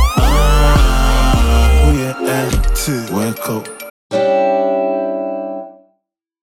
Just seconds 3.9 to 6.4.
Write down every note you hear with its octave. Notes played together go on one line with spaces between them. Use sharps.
G3 C#4 D4 E4 G4